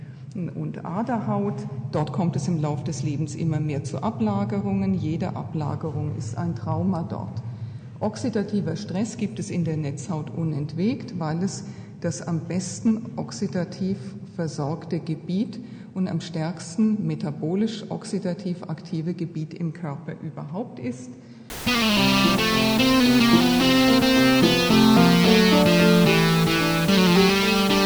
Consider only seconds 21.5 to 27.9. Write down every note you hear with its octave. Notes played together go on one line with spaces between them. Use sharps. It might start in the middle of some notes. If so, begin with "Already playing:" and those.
B3
A#3
A3
G#3
C3 G3
F3
A3
C3
A#3 C4
B3
C3
A#3
F3
B3
C3 C4
A#3
C4
C3
F3 B3
C3 A3
F3 A#3
F#3 A3
D4
F3
A3
E3 G4
A3
E3
D4
G3 A3
F#3
F3
F#3 G4
G3
A3
G3 D4